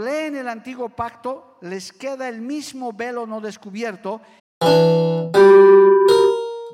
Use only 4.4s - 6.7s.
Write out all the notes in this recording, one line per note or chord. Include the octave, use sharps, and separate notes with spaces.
E3 D4
G3 F#4 G4 B5
A#4